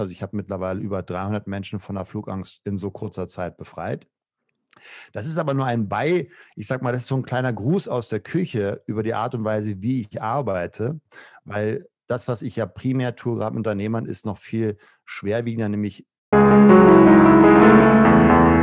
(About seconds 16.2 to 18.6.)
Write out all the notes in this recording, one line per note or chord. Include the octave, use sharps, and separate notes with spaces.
C#2 G#3 G#4
G#3 G#4
C#2
F#3 F#4
C#2
E4
C#2 D#4
E4
G#3
G#3 G#4
C#2
A3 A4
A3
E2
E2